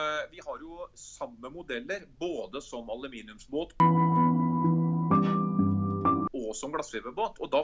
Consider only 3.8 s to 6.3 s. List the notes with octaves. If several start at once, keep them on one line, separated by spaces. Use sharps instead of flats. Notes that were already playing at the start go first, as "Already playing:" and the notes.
Already playing: E3 B3 B5
B3
E3
G3 D6
G2
E4 D6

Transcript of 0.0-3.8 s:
vi har jo samme modeller både som aluminiumsbåt